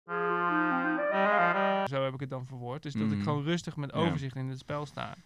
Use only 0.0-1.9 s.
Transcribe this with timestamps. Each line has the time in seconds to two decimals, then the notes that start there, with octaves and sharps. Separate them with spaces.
0.09 F3 G#4
0.30 F4
0.50 D#4
0.71 C4
0.85 D#4
0.98 D5
1.12 G3 D#5
1.26 G#3
1.32 F5
1.39 F3
1.53 G3 D#5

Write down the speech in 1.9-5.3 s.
Zo heb ik het dan verwoord. Dus dat ik Mhm. gewoon rustig met Ja. overzicht in het spel sta.